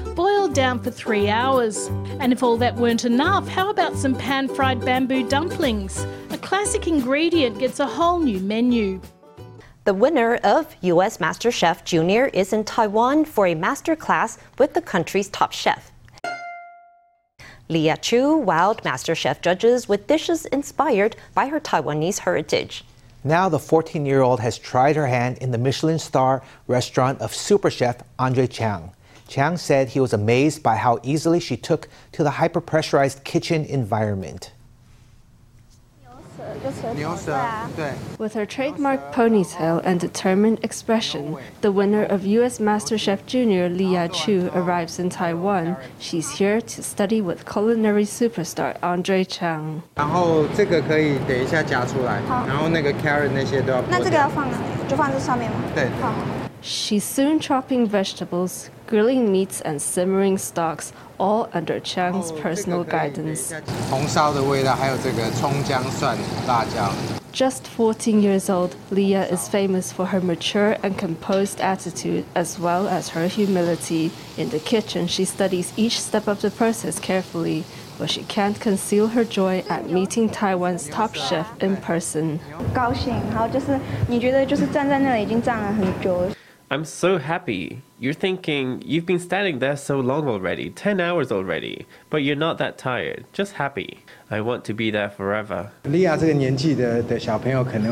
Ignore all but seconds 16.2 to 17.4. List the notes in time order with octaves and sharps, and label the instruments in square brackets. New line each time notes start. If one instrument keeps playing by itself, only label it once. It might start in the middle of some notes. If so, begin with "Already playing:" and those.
[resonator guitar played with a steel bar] F5